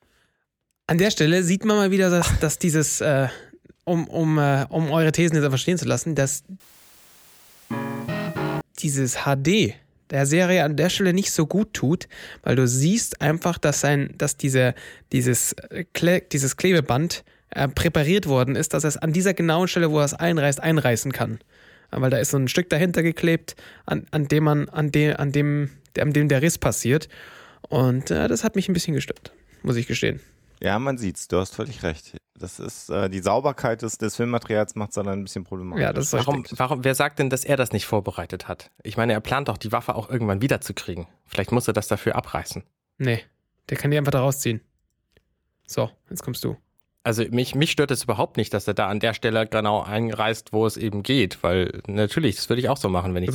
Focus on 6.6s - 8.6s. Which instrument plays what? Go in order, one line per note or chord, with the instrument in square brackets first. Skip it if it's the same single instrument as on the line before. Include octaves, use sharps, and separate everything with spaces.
[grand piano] A#2 C#3
[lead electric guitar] E3 G#3 [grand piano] D#5
[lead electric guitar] D2 [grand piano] D#3 F#3 G#4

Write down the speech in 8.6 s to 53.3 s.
dieses HD der Serie an der Stelle nicht so gut tut, weil du siehst einfach, dass sein, dass diese, dieses, äh, Kle dieses Klebeband äh, präpariert worden ist, dass es an dieser genauen Stelle, wo er es einreißt, einreißen kann. Äh, Weil da ist so ein Stück dahinter geklebt, an, an dem man, an dem, an dem, an dem der Riss passiert. Und äh, das hat mich ein bisschen gestört, muss ich gestehen. Ja, man sieht's, du hast völlig recht. Das ist äh, die Sauberkeit des, des Filmmaterials macht es dann ein bisschen problematisch. Ja, das ist Warum, richtig. warum, wer sagt denn, dass er das nicht vorbereitet hat? Ich meine, er plant doch, die Waffe auch irgendwann wiederzukriegen. Vielleicht muss er das dafür abreißen. Nee, der kann die einfach da rausziehen. So, jetzt kommst du. Also mich, mich stört es überhaupt nicht, dass er da an der Stelle genau einreißt, wo es eben geht, weil natürlich, das würde ich auch so machen, wenn ich Du